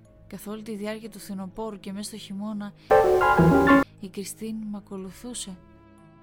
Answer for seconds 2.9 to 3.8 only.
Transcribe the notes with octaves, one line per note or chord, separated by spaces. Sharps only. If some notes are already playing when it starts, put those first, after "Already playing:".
A4 C5 D5 G5 A5
F#4
G#5 B5 C6 F6
E2 E3 F3 A#4 G#5
C#4 G4
C#4 C6 C#6 F6 A6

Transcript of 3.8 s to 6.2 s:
η Κριστίν με ακολουθούσε.